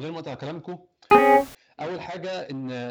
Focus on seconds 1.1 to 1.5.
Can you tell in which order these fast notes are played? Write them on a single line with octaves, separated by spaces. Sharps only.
G#4 C4 C#4